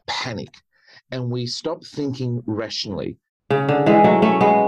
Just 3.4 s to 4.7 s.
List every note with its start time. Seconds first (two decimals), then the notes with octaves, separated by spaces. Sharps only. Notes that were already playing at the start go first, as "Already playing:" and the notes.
3.50 C#3
3.69 D3
3.86 E3 G#3
4.04 F#3 A3
4.22 A3 C#4
4.41 G#3 B3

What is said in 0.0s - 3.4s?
panic and we stop thinking rationally